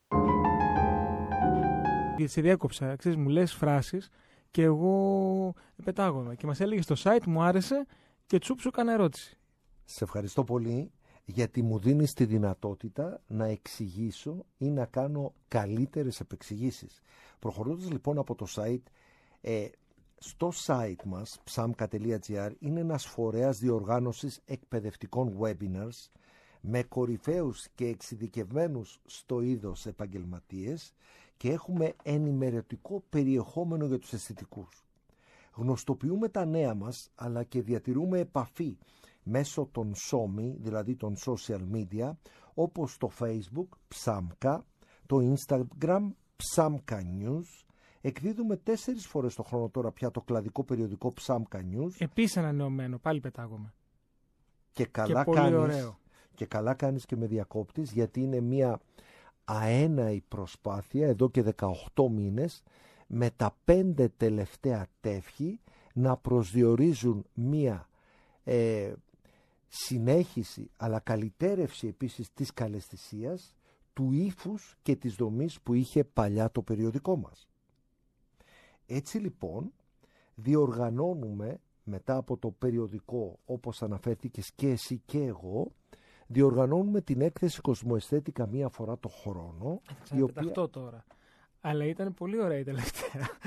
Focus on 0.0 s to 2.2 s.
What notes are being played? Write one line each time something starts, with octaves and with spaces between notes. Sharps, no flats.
F1 D#2 D3 F3 G#3 C6
B5
A5
G#5
F1 D#2 D3 F3 G#3 G5
G5
D2 C3 D#3 F#3 F#5
G5
G#5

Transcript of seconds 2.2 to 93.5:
γιατί σε διέκοψα, ξέρεις, μου λες φράσεις και εγώ πετάγομαι και μας έλεγε στο site, μου άρεσε και τσουπ σου έκανα ερώτηση. Σε ευχαριστώ πολύ γιατί μου δίνεις τη δυνατότητα να εξηγήσω ή να κάνω καλύτερες επεξηγήσεις. Προχωρώντας λοιπόν από το site, ε, στο site μας, psamka.gr, είναι ένας φορέας διοργάνωσης εκπαιδευτικών webinars με κορυφαίους και εξειδικευμένους στο είδος επαγγελματίες και έχουμε ενημερωτικό περιεχόμενο για τους αισθητικούς. Γνωστοποιούμε τα νέα μας αλλά και διατηρούμε επαφή μέσω των SOMI, δηλαδή των social media, όπως το Facebook, Psamka, το Instagram, Psamka News, Εκδίδουμε τέσσερις φορές το χρόνο τώρα πια το κλαδικό περιοδικό Psamka News Επίσης ανανεωμένο, πάλι πετάγομαι. και καλά πολύ κάνεις ωραίο. και καλά κάνεις και με διακόπτης γιατί είναι μια αέναη προσπάθεια εδώ και 18 μήνες με τα πέντε τελευταία τεύχη να προσδιορίζουν μια ε, συνέχιση αλλά καλυτέρευση επίσης της καλεσθησίας του ύφους και της δομής που είχε παλιά το περιοδικό μας. Έτσι λοιπόν διοργανώνουμε μετά από το περιοδικό όπως αναφέρθηκες και εσύ και εγώ διοργανώνουμε την έκθεση Κοσμοαισθέτικα μία φορά το χρόνο Θα οποία... τώρα. Αλλά ήταν πολύ ωραία η τελευταία.